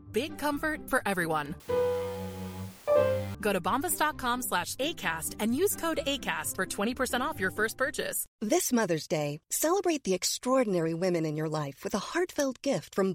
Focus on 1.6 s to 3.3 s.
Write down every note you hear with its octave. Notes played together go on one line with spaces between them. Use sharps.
F#2 B4
D5
G2 C5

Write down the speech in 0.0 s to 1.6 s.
Big comfort for everyone.